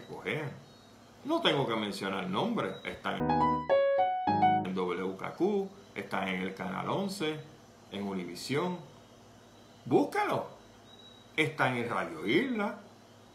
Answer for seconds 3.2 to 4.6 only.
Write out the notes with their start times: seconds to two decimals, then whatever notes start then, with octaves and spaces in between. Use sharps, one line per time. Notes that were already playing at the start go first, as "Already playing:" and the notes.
Already playing: D#2 D#3 B3 D#4
3.29 G#5
3.40 B5
3.69 C#5
3.98 F#5
4.27 G#2 D#3 F#3 D#4 G#5
4.42 F#5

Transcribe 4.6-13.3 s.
en WKQ, están en el Canal 11, en Univisión. Búscalo. Están en Radio Isla.